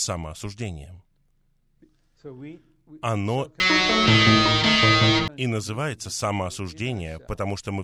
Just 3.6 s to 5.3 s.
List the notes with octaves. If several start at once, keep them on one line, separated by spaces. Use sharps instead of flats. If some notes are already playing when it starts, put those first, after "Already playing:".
Already playing: F#3
D#4
A3
A2 D#3
A2
D#4
D#3 A3
A2
A2